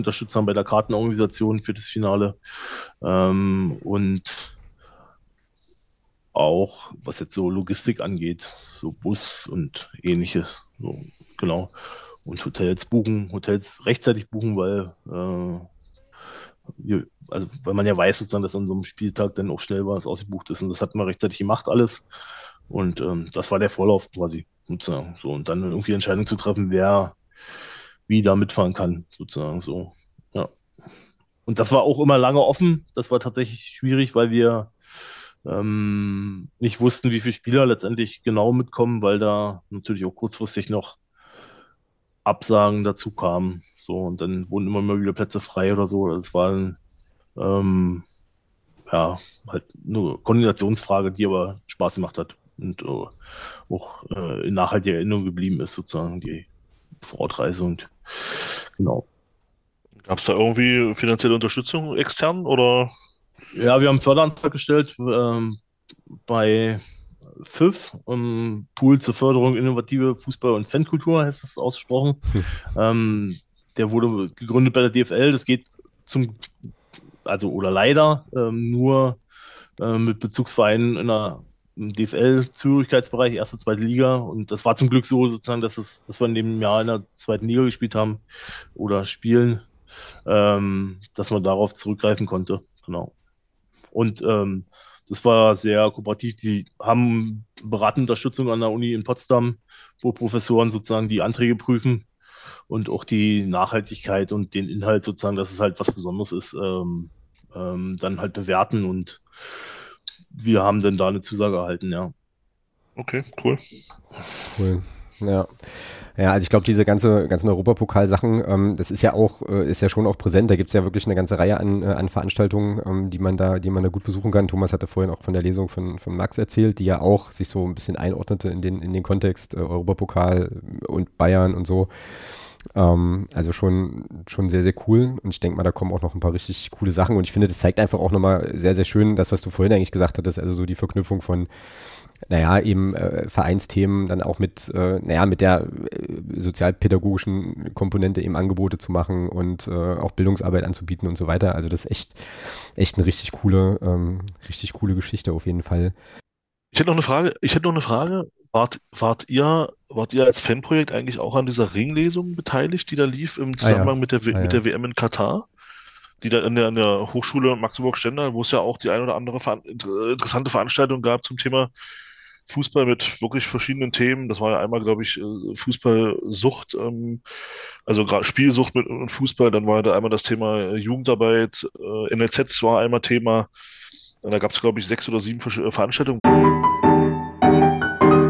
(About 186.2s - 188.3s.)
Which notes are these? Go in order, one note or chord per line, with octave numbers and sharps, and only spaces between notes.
E2 D#3 G3 A5
B5
B5
E2 D#3 G3 A5
E2 D#3 G3 F#5
G5
F#6
E2 D#3 G3 C6
D#6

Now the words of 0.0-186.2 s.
unterstützt haben bei der Kartenorganisation für das Finale. Ähm, und auch, was jetzt so Logistik angeht, so Bus und ähnliches. So, genau. Und Hotels buchen, Hotels rechtzeitig buchen, weil äh, also weil man ja weiß sozusagen, dass an so einem Spieltag dann auch schnell was ausgebucht ist und das hat man rechtzeitig gemacht alles. Und ähm, das war der Vorlauf quasi sozusagen so. Und dann irgendwie Entscheidung zu treffen, wer wie da mitfahren kann sozusagen so. Ja. Und das war auch immer lange offen, das war tatsächlich schwierig, weil wir ähm, nicht wussten, wie viele Spieler letztendlich genau mitkommen, weil da natürlich auch kurzfristig noch Absagen dazu kamen so, und dann wurden immer mal wieder Plätze frei oder so. Das war ein, ähm, ja, halt eine Koordinationsfrage, die aber Spaß gemacht hat und uh, auch äh, in nachhaltiger Erinnerung geblieben ist, sozusagen, die Vorortreise und genau. Gab es da irgendwie finanzielle Unterstützung extern oder? Ja, wir haben einen Förderantrag gestellt ähm, bei FIF, um Pool zur Förderung innovative Fußball- und Fankultur heißt es ausgesprochen. Hm. Ähm, der wurde gegründet bei der DFL. Das geht zum, also oder leider ähm, nur äh, mit Bezugsvereinen in der DFL-Zugehörigkeitsbereich, erste, zweite Liga. Und das war zum Glück so sozusagen, dass, es, dass wir in dem Jahr in der zweiten Liga gespielt haben oder spielen, ähm, dass man darauf zurückgreifen konnte. Genau. Und ähm, das war sehr kooperativ. Die haben beratende Unterstützung an der Uni in Potsdam, wo Professoren sozusagen die Anträge prüfen und auch die Nachhaltigkeit und den Inhalt sozusagen, dass es halt was Besonderes ist, ähm, ähm, dann halt bewerten und wir haben dann da eine Zusage erhalten, ja. Okay, cool. Cool. Ja. Ja, also ich glaube, diese ganze, ganzen Europapokalsachen, ähm, das ist ja auch, äh, ist ja schon auch präsent. Da gibt es ja wirklich eine ganze Reihe an, äh, an Veranstaltungen, ähm, die man da, die man da gut besuchen kann. Thomas hatte vorhin auch von der Lesung von, von Max erzählt, die ja auch sich so ein bisschen einordnete in den, in den Kontext äh, Europapokal und Bayern und so. Ähm, also schon, schon sehr, sehr cool. Und ich denke mal, da kommen auch noch ein paar richtig coole Sachen. Und ich finde, das zeigt einfach auch nochmal sehr, sehr schön das, was du vorhin eigentlich gesagt hattest. Also so die Verknüpfung von naja, eben äh, Vereinsthemen dann auch mit, äh, naja, mit der äh, sozialpädagogischen Komponente eben Angebote zu machen und äh, auch Bildungsarbeit anzubieten und so weiter. Also das ist echt, echt eine richtig coole, ähm, richtig coole Geschichte auf jeden Fall. Ich hätte noch eine Frage, ich hätte noch eine Frage. Wart, wart ihr, wart ihr als Fanprojekt eigentlich auch an dieser Ringlesung beteiligt, die da lief im Zusammenhang ah, ja. mit, der, ah, mit der WM in Katar? die da in der, in der Hochschule Magdeburg-Stendal, wo es ja auch die ein oder andere ver interessante Veranstaltung gab zum Thema Fußball mit wirklich verschiedenen Themen. Das war ja einmal, glaube ich, äh, Fußballsucht, ähm, also gerade Spielsucht mit und Fußball. Dann war da einmal das Thema Jugendarbeit, äh, NLZ war einmal Thema. Da gab es, glaube ich, sechs oder sieben äh, Veranstaltungen.